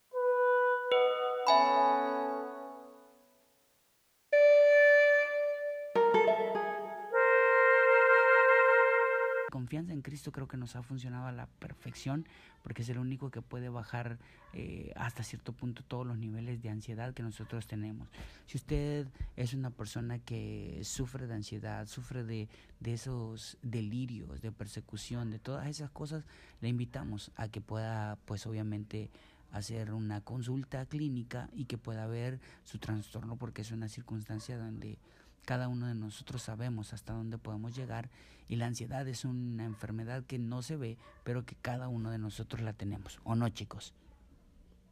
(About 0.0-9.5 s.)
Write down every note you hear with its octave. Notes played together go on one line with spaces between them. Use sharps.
B4
B4 D#5 F#5
B3 C#4 A4 E5 G#5 B5
D5
A#4
A4
E5
G#4
A#4 C5